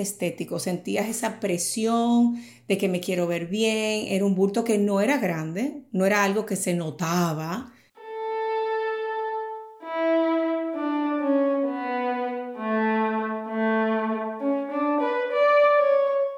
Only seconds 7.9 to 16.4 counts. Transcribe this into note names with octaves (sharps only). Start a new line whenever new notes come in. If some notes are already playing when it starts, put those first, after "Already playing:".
A4
E4
D4
C#4
B3
A3
A3
C#4
D4
B4
D5
C#5